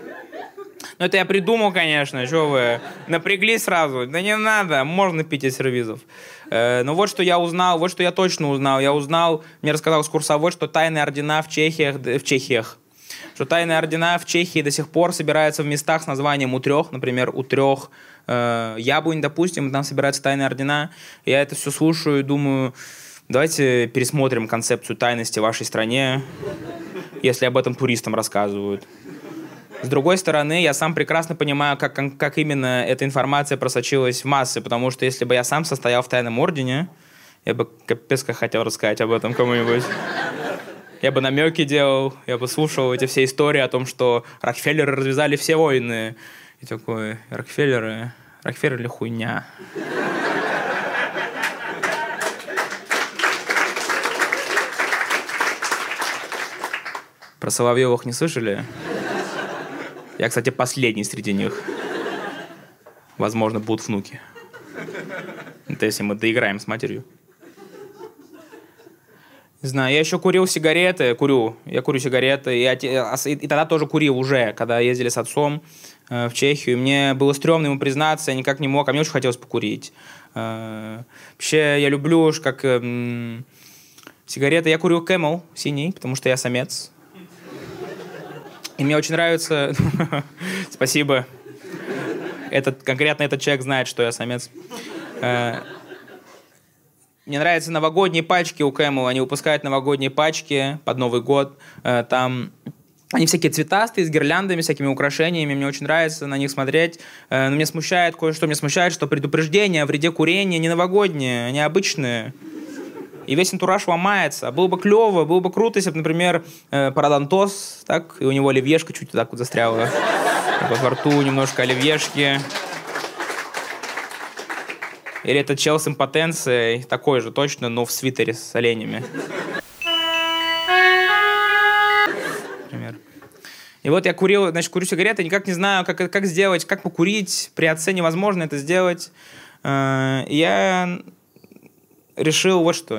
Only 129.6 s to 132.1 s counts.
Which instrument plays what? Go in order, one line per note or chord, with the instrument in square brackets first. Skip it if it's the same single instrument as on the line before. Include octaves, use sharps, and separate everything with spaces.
[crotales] E7
[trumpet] E4 [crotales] F#7
[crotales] E7
B6
B6
[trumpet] F#4 [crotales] G#6
[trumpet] G#4 [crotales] F#6
[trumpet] G#4 [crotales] G#6
[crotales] B6